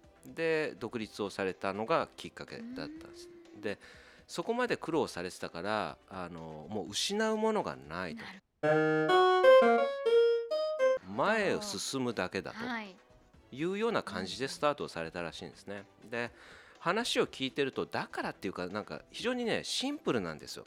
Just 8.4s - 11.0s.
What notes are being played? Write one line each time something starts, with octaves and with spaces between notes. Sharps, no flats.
D#3
F#4
C5
A#3
C#5
A#4
D#5
C5